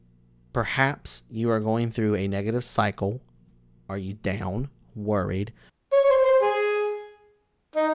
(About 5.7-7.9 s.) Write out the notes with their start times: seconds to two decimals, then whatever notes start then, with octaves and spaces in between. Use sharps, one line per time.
5.93 C#5
6.04 C#5
6.10 C5
6.25 C5
6.42 G#4
7.76 D#4